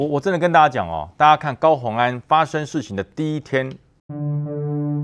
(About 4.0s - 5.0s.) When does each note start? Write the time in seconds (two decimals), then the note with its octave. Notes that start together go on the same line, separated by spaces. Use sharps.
4.09 D3
4.46 D3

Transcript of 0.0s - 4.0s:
我我真的跟大家讲哦，大家看高洪安发生事情的第一天